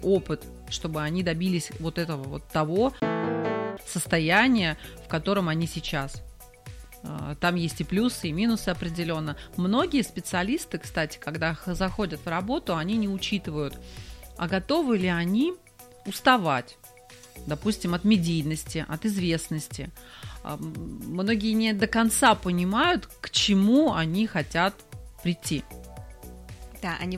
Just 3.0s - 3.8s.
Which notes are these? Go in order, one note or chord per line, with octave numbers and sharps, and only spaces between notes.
E3 A3
A2 A#3
G3 A3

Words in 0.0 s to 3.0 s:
опыт, чтобы они добились вот этого вот того